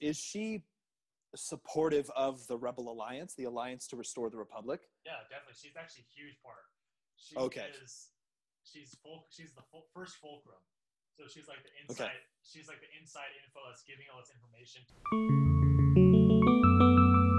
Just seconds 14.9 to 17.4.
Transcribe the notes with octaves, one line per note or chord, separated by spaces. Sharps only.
D6
A3 C#6
C#3
E2
C#3
C#3
F#3
A3
A3
C#6
B3 D6
F#2 E6
B3 D6
F#2 E6
D6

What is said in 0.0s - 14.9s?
Is she supportive of the Rebel Alliance, the Alliance to Restore the Republic? Yeah, definitely. She's actually a huge part. She Okay. is she's full she's the full, first fulcrum. So she's like the inside she's like the inside info that's giving all this information